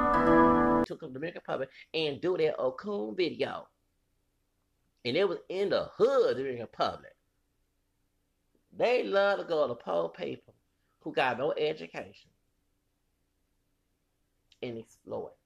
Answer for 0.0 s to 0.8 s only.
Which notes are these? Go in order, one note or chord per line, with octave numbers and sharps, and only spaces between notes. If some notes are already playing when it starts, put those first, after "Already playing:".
Already playing: A3 B3 D4
E3 E4
D4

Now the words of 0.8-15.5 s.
took him to Dominican Republic, and do that Okun video. And it was in the hood during the public. They love to go to poor people who got no education and exploit.